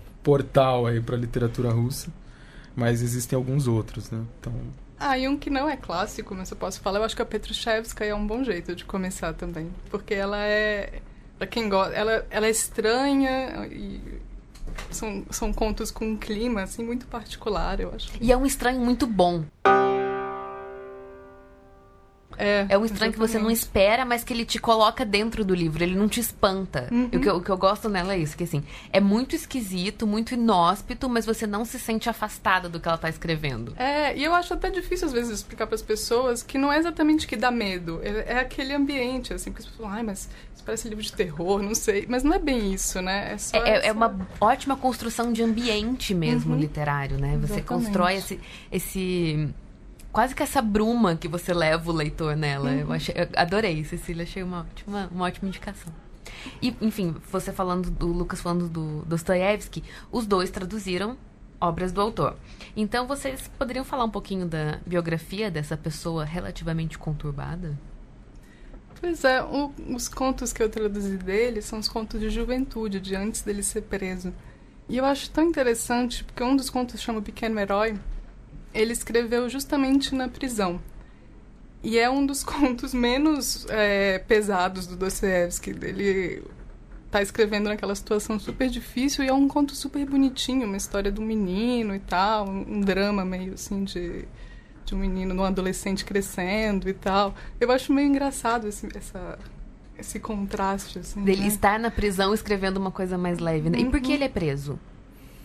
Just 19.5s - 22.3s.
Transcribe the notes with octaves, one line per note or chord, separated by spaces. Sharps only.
C3 G3 G5 D#6 F#6